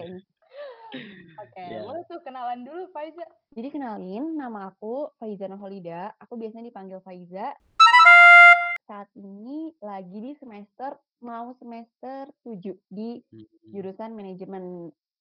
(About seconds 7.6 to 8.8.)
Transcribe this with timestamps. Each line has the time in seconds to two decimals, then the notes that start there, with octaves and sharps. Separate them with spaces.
7.80 E6
7.86 A#5
7.93 B5
7.99 E6
8.05 F5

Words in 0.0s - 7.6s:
Oke, Iya. boleh tuh kenalan dulu Faiza. Jadi kenalin, nama aku Faiza Nurholida. Aku biasanya dipanggil Faiza.